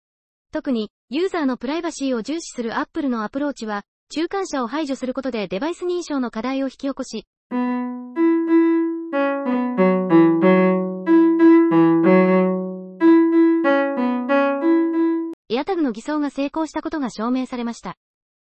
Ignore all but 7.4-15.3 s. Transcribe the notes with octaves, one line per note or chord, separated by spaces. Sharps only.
B3
E4
E4
C#4
B3
F#3
E3
F#3
E4
E4
E3
F#3
E4
E4
C#4
B3
C#4
E4
E4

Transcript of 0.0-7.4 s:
特に、ユーザーのプライバシーを重視する Apple のアプローチは、中間者を排除することでデバイス認証の課題を引き起こし、